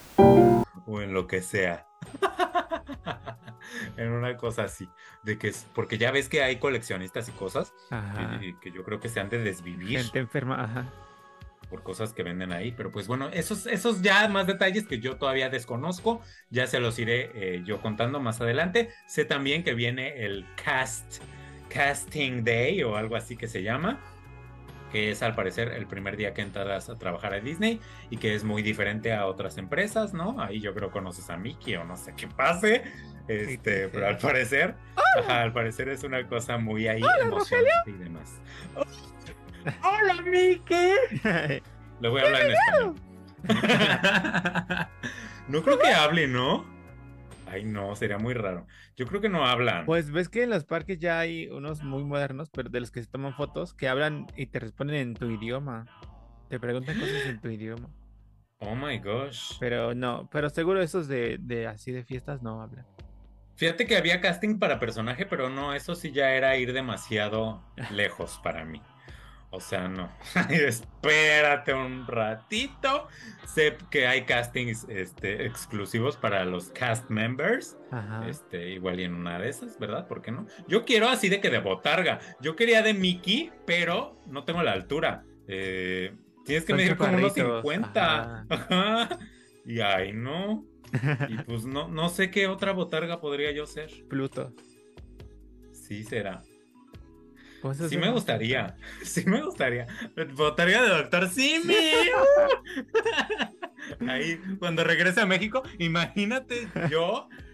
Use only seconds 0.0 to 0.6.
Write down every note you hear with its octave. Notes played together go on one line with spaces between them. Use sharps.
C2 A#2 G3 G4 G5
F4 F5